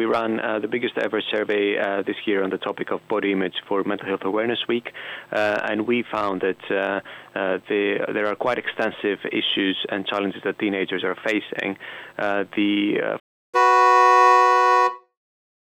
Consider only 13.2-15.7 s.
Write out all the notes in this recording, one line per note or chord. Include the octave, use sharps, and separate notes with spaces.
F#4 B4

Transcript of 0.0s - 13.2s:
ran uh, the biggest ever survey uh, this year on the topic of body image for Mental Health Awareness Week, uh, and we found that uh, uh, the, there are quite extensive issues and challenges that teenagers are facing. Uh, the,